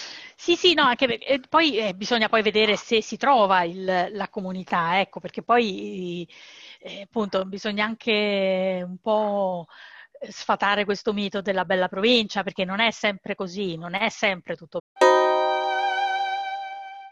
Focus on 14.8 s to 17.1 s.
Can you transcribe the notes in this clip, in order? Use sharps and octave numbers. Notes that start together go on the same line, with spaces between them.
D#4 F#4 C5 G5 B5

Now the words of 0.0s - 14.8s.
Sì, sì, no, anche e poi eh, bisogna poi vedere se si trova il, la comunità, ecco, perché poi eh, appunto bisogna anche un po' sfatare questo mito della bella provincia, perché non è sempre così, non è sempre tutto